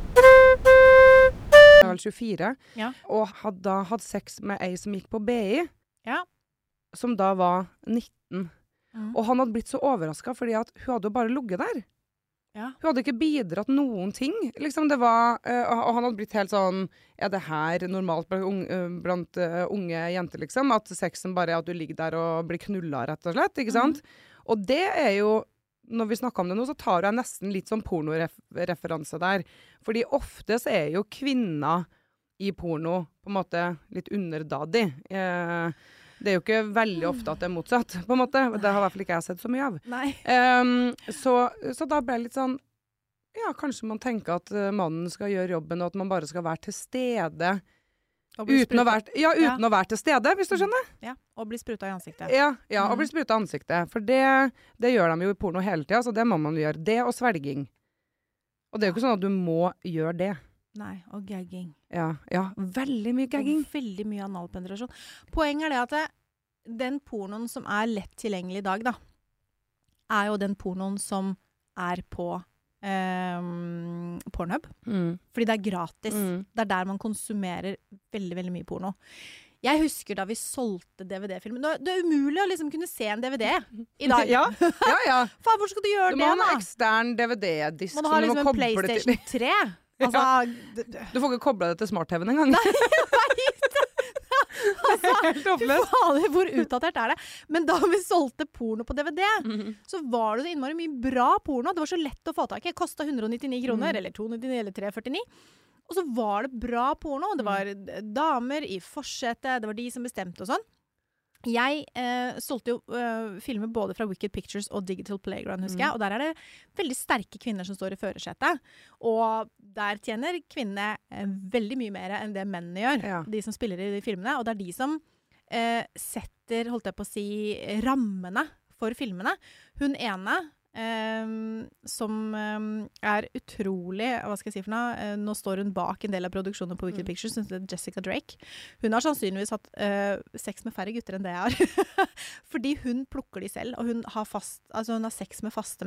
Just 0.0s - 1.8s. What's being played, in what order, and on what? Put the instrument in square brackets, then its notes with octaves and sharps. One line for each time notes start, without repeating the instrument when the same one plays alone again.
[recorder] B4
C5
C5
D5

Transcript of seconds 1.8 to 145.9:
er Mm. vel 24, Ja. og hadde da hatt sex med ei som gikk på BI, Ja. Som da var 19. Mm. Og han hadde blitt så overraska, fordi at hun hadde jo bare ligget der. Ja. Hun hadde ikke bidratt noen ting. Liksom det var, eh, og han hadde blitt helt sånn Er det her normalt blant, unge, eh, blant eh, unge jenter, liksom? At sexen bare er at du ligger der og blir knulla, rett og slett. Ikke sant? Og det er jo Når vi snakker om det nå, så tar jeg nesten litt sånn pornoreferanse der. Fordi ofte så er jo kvinner i porno på en måte litt underdadig. Eh, det er jo ikke veldig ofte at det er motsatt, på en måte. Det har i hvert fall ikke jeg sett så mye av. Ehm, så, så da ble jeg litt sånn Ja, kanskje man tenker at eh, mannen skal gjøre jobben, og at man bare skal være til stede uten, å være, ja, uten å være til stede, hvis du skjønner? ja, og bli spruta i ansiktet. Ja, ja og Mm. bli spruta i ansiktet. For det, det gjør de jo i porno hele tida, så det må man gjøre. Det og svelging. Og det er jo ikke sånn at du må gjøre det. Nei, og gagging. Ja, ja veldig mye gagging. Og veldig mye analpenetrasjon. Poenget er det at det, den pornoen som er lett tilgjengelig i dag, da, er jo den pornoen som er på eh, Pornhub. Mm. Fordi det er gratis. Mm. Det er der man konsumerer veldig, veldig mye porno. Jeg husker da vi solgte DVD-filmer. Det det er umulig å liksom kunne se en DVD i dag. Ja, ja. ja. Faen, hvor skal du gjøre det, da? Du må ha en ekstern DVD-disk Må du ha liksom en. PlayStation 3? Altså, d- d- Du får ikke kobla det til smart-TV-en engang. Helt Fy håpløst. fader, hvor utdatert er det? Men da vi solgte porno på DVD, Mhm. så var det så innmari mye bra porno. Det var så lett å få tak i. Kosta 199 kroner, Mm. eller 299 eller 349. Og så var det bra porno. Det var eh, damer i forsetet, det var de som bestemte og sånn. Jeg eh, solgte jo eh, filmer både fra Wicked Pictures og Digital Playground, husker jeg. Og der er det veldig sterke kvinner som står i førersetet. Og der tjener kvinnene eh, veldig mye mer enn det mennene gjør. Ja. De som spiller i de filmene. Og det er de som eh, setter, holdt jeg på å si, rammene for filmene. Hun ene eh, som eh, er utrolig Hva skal jeg si for noe? Eh, nå står hun bak en del av produksjonen på Wicked Mm. Pictures. Hun heter Jessica Drake. Hun har sannsynligvis hatt eh, sex med færre gutter enn det jeg har. Fordi hun plukker de selv, og hun har, fast, altså hun har sex med faste